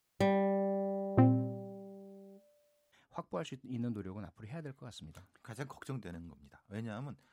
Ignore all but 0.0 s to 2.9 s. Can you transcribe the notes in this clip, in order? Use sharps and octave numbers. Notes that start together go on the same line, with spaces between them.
G3
A#2 C4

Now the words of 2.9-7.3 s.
확보할 수 있는 노력은 앞으로 해야 될 것 같습니다. 가장 걱정되는 겁니다. 왜냐하면